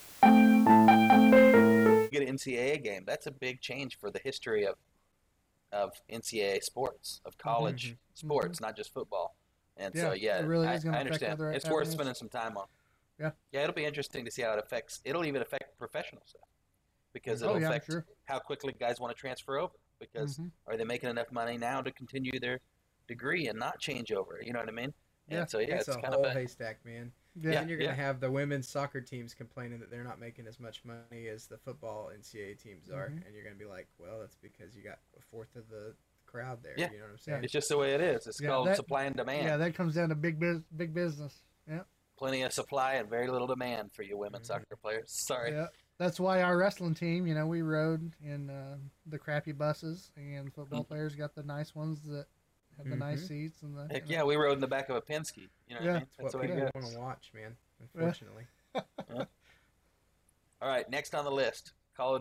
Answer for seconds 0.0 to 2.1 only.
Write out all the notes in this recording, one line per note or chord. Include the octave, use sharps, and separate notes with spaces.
A3 C4 G5
A2 A5
G5
A3 C4 G5
C5
A2 A#4
A4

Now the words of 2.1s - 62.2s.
get an NCAA game. That's a big change for the history of, of NCAA sports, of college Mhm. sports, not just football. And so, Mm-hmm. Yeah, yeah, it really I, is I understand. other It's worth spending some time on. Yeah. Yeah, it'll be interesting to see how it affects. It'll even affect professional stuff because Oh, it'll yeah, affect sure. how quickly guys want to transfer over. Because Mhm. are they making enough money now to continue their degree and not change over? You know what I mean? Yeah. And so yeah, it's, it's, a kind whole of a, haystack, man. Yeah. and you're gonna yeah. have the women's soccer teams complaining that they're not making as much money as the football NCAA teams are, Mhm. and you're gonna be like, well, that's because you got a fourth of the crowd there. Yeah. You know what I'm saying? it's just the way it is. It's Yeah, called that- supply and demand. Yeah, that comes down to big biz, big business. Yeah. Plenty of supply and very little demand for you women Mhm. soccer players. Sorry. Yeah. That's why our wrestling team, you know, we rode in uh, the crappy buses, and football Mhm. players got the nice ones that have the nice Mhm. seats and the. Heck you know. yeah, we rode in the back of a Penske. You know what Yeah. I mean? That's That's what the people want to watch, man. Unfortunately, All right, next on the list, Call of